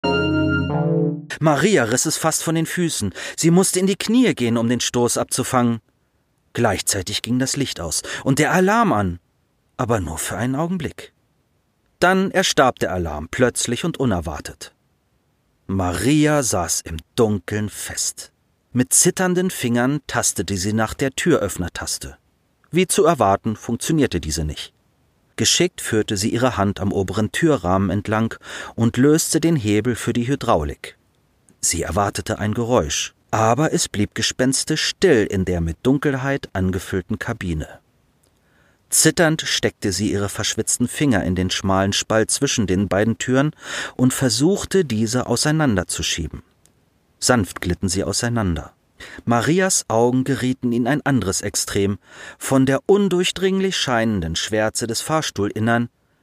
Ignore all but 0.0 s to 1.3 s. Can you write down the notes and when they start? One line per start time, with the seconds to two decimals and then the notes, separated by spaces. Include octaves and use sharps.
0.03 F2 C#3 D#4 F6
0.69 D3 E3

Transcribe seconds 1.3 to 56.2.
Maria riss es fast von den Füßen. Sie musste in die Knie gehen, um den Stoß abzufangen. Gleichzeitig ging das Licht aus und der Alarm an, aber nur für einen Augenblick. Dann erstarb der Alarm plötzlich und unerwartet. Maria saß im Dunkeln fest. Mit zitternden Fingern tastete sie nach der Türöffnertaste. Wie zu erwarten, funktionierte diese nicht. Geschickt führte sie ihre Hand am oberen Türrahmen entlang und löste den Hebel für die Hydraulik. Sie erwartete ein Geräusch aber es blieb gespenstisch still in der mit Dunkelheit angefüllten Kabine. Zitternd steckte sie ihre verschwitzten Finger in den schmalen Spalt zwischen den beiden Türen und versuchte, diese auseinanderzuschieben. Sanft glitten sie auseinander. Marias Augen gerieten in ein anderes Extrem, von der undurchdringlich scheinenden Schwärze des Fahrstuhlinnern